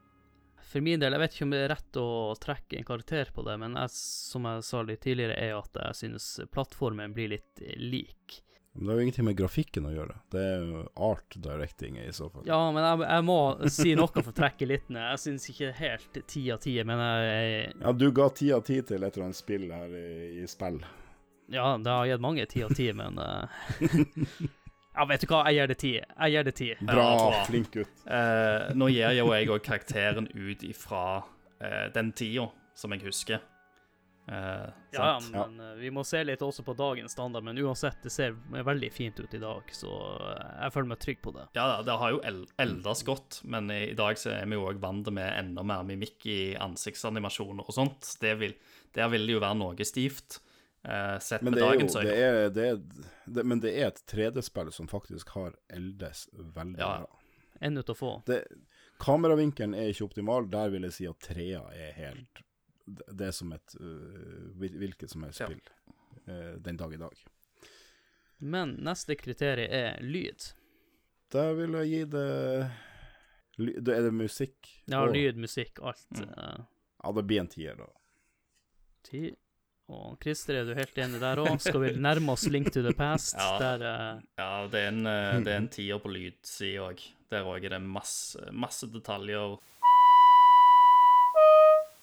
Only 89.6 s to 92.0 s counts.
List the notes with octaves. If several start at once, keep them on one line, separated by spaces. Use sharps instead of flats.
B5
D#5